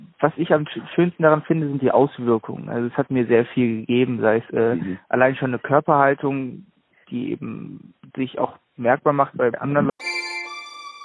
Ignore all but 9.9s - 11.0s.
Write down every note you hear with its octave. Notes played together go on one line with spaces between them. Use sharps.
F4 A5 C7 D7
D6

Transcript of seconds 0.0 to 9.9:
was ich am schönsten daran finde, sind die Auswirkungen. Also es hat mir sehr viel gegeben, sei es äh, mhm. allein schon eine Körperhaltung, die eben sich auch merkbar macht bei anderen mhm.